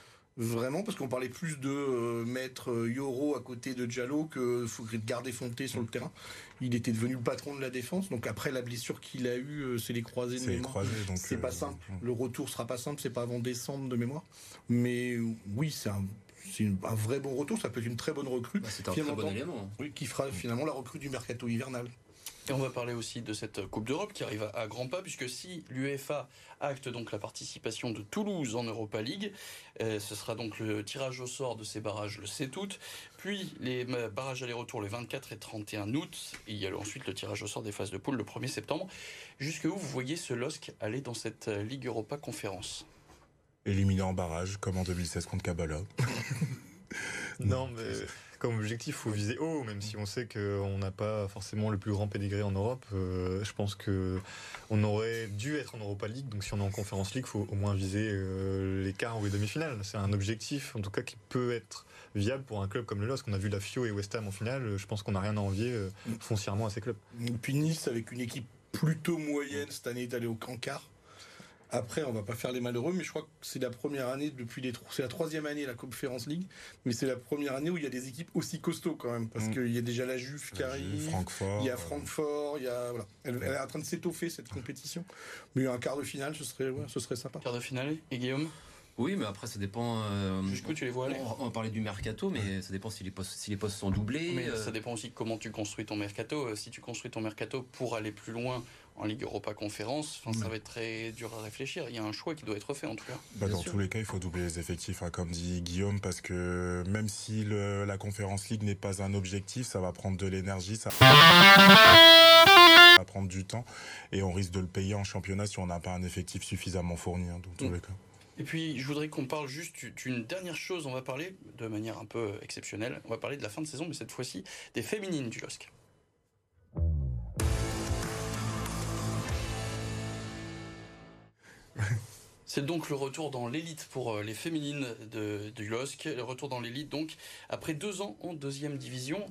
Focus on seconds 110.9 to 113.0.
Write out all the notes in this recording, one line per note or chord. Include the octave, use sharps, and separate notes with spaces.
C3
D3
E3
F3
G3
G3
G3
A3
F4
E4
G4
F4
E4
F4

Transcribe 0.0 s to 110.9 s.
Vraiment, parce qu'on parlait plus de euh, mettre euh, Yoro à côté de Diallo que faut de garder Fonté sur le terrain. Il était devenu le patron de la défense. Donc après la blessure qu'il a eue, euh, c'est les croisés de C'est mémoire. C'est euh, pas simple. Le retour sera pas simple. C'est pas avant décembre de mémoire. Mais euh, oui, c'est un, c'est une- un vrai bon retour. Ça peut être une très bonne recrue. Bah, c'est un très bon élément. hein. Oui, qui fera finalement la recrue du mercato hivernal. Et on va parler aussi de cette Coupe d'Europe qui arrive à- grands pas, puisque si l'UEFA acte donc la participation de Toulouse en Europa League, euh, ce sera donc le tirage au sort de ces barrages le 7 août, puis les euh, barrages aller-retour le 24 et 31 août, et il y a ensuite le tirage au sort des phases de poule le 1er septembre. Jusque où vous voyez ce LOSC aller dans cette euh, Ligue Europa Conférence? Éliminé en barrage, comme en 2016 contre Kabbalah. Non, mais comme objectif, faut viser haut, même si on sait qu'on n'a pas forcément le plus grand pédigré en Europe. Euh, je pense que on aurait dû être en Europa League, donc si on est en Conference League, faut au moins viser euh, les quarts ou les demi-finales. C'est un objectif, en tout cas, qui peut être viable pour un club comme le LOSC. On a vu la Fio et West Ham en finale, je pense qu'on n'a rien à envier euh, foncièrement à ces clubs. Et Puis Nice, avec une équipe plutôt moyenne cette année, est allé au quart. Après, on va pas faire les malheureux, mais je crois que c'est la première année depuis les c'est la troisième année la Conference League, mais c'est la première année où il y a des équipes aussi costauds quand même, parce Mm. qu'il y a déjà la Juve qui arrive, Francfort. il y a euh, Francfort, il y a voilà, elle, elle est en train de s'étoffer cette compétition, mais un quart de finale, ce serait ouais, ce serait sympa. Quart de finale Et Guillaume? Oui, mais après, ça dépend. euh, Jusqu'où tu les vois aller on, parler du mercato, mais ça dépend si les postes, si les postes sont doublés. Mais euh, ça dépend aussi de comment tu construis ton mercato. Euh, Si tu construis ton mercato pour aller plus loin en Ligue Europa Conférence, ça va être très dur à réfléchir. Il y a un choix qui doit être fait en tout cas. Bah, dans sûr. tous les cas, il faut doubler les effectifs, hein, comme dit Guillaume, parce que même si le- la Conférence League n'est pas un objectif, ça va prendre de l'énergie, ça